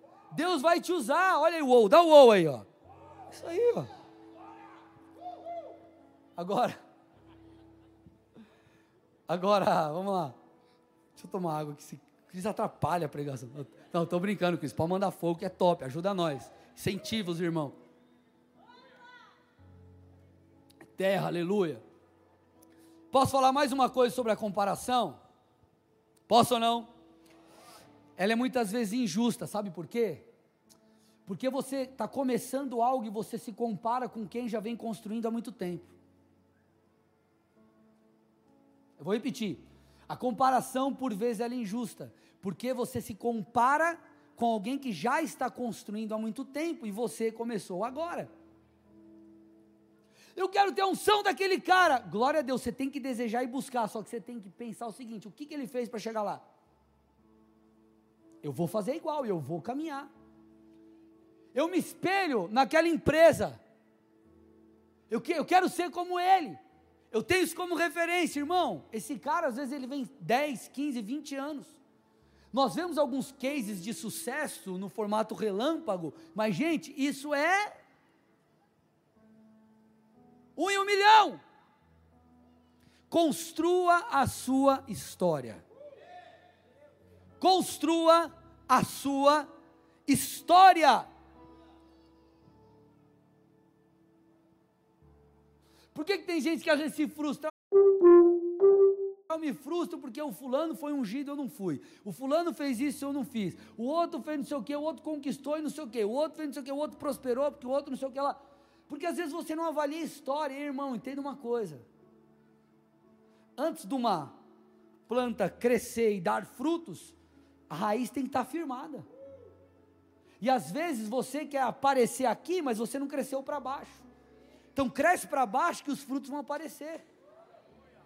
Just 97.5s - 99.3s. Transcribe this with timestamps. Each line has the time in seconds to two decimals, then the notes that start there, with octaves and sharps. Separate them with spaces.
97.74 G4
98.02 F4
98.62 G4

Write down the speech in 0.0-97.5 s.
Deus vai te usar. Olha aí o ou, dá o ou aí, ó. Isso aí, ó. Agora. Agora, vamos lá. Deixa eu tomar água que se atrapalha a pregação. Não, estou brincando, Cris. Pode mandar fogo que é top. Ajuda nós. Incentiva os irmãos. Terra, aleluia. Posso falar mais uma coisa sobre a comparação? Posso ou não? Ela é muitas vezes injusta, sabe por quê? Porque você está começando algo e você se compara com quem já vem construindo há muito tempo. Eu vou repetir. A comparação por vezes é injusta, porque você se compara com alguém que já está construindo há muito tempo e você começou agora. Eu quero ter a unção daquele cara. Glória a Deus, você tem que desejar e buscar, só que você tem que pensar o seguinte: o que, que ele fez para chegar lá? Eu vou fazer igual, eu vou caminhar. Eu me espelho naquela empresa. Eu, que, eu quero ser como ele. Eu tenho isso como referência, irmão. Esse cara, às vezes, ele vem 10, 15, 20 anos. Nós vemos alguns cases de sucesso no formato relâmpago, mas, gente, isso é um em um milhão. Construa a sua história. Construa a sua história. Por que, que tem gente que às vezes se frustra?